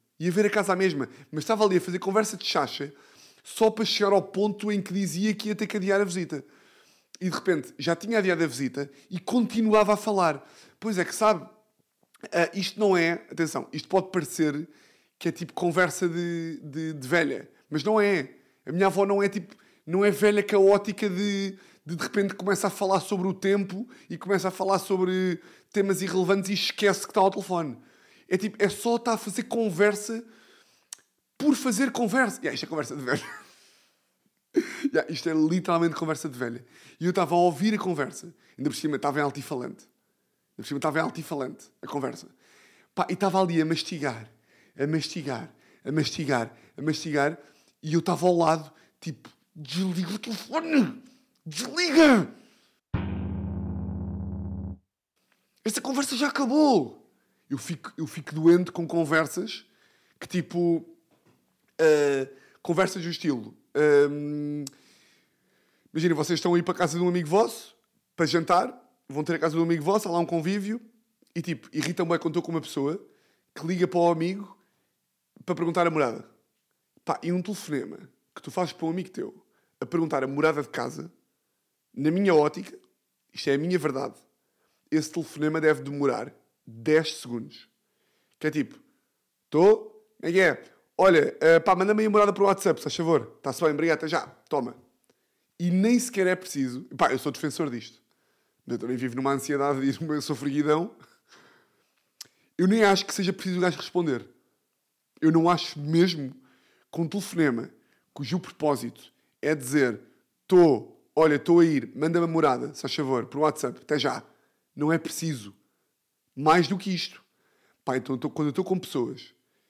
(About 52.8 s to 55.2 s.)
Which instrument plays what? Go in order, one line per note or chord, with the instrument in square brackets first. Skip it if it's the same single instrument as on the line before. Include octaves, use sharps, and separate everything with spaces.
[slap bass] E2 G2 B2 F3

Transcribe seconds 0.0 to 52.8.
ia ver a casa à mesma, mas estava ali a fazer conversa de chacha só para chegar ao ponto em que dizia que ia ter que adiar a visita. E de repente já tinha adiado a visita e continuava a falar. Pois é que sabe, uh, isto não é, atenção, isto pode parecer que é tipo conversa de, de, de, velha, mas não é. A minha avó não é tipo, não é velha caótica de, de de repente começa a falar sobre o tempo e começa a falar sobre temas irrelevantes e esquece que está ao telefone. É tipo, é só estar a fazer conversa por fazer conversa. Yeah, isto é conversa de velho. yeah, isto é literalmente conversa de velha. E eu estava a ouvir a conversa. Ainda por cima estava em altifalante. Ainda por cima estava em altifalante a conversa. Pá, e estava ali a mastigar, a mastigar, a mastigar, a mastigar. E eu estava ao lado, tipo, desliga o telefone! Desliga!